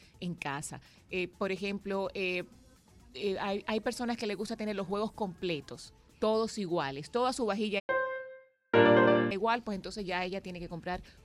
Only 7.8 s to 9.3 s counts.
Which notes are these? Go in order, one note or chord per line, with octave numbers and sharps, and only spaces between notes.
C5
A#2 G3 A#3 D4 A#4
D5
C5
D5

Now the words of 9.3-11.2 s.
igual, pues entonces ya ella tiene que comprar